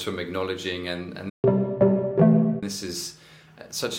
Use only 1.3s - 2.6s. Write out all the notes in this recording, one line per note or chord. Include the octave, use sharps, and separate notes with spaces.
C3 G3
C3 G3
C3 E3 A3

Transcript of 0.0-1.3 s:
from acknowledging, and, and